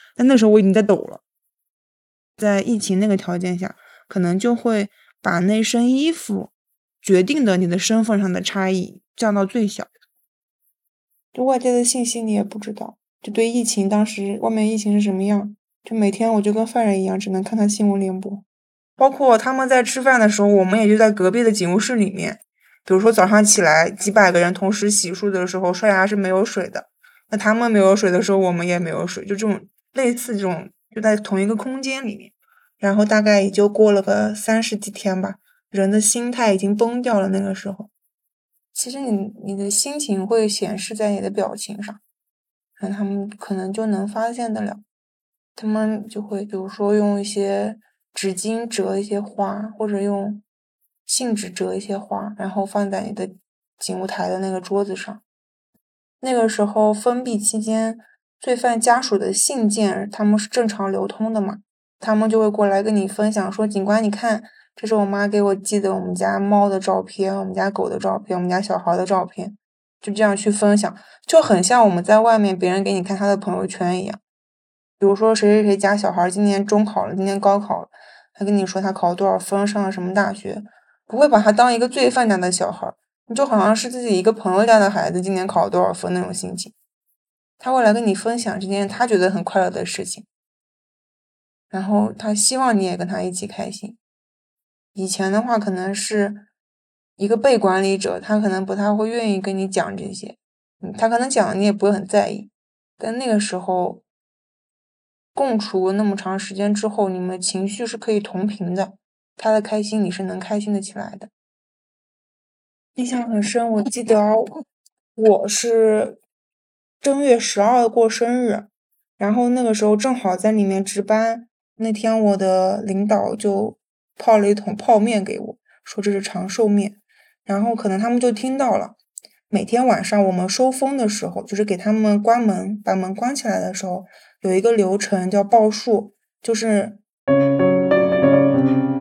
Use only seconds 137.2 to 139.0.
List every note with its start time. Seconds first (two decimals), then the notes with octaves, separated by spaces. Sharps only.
137.28 C#3 C#5
137.59 F#3 C#5
137.91 F#3 D5
138.12 D5
138.22 C#3 C#5
138.33 D5
138.54 C3